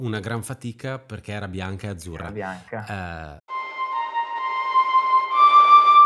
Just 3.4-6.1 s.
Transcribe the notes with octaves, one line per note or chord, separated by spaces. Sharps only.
C6
A#5
C6
D6
D6